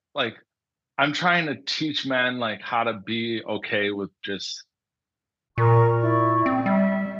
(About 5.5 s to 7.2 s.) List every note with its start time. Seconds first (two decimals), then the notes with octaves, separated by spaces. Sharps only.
5.58 A#2 A#4 A#5 C#6
6.01 E4 D5 C#6
6.46 C4
6.66 G3 E5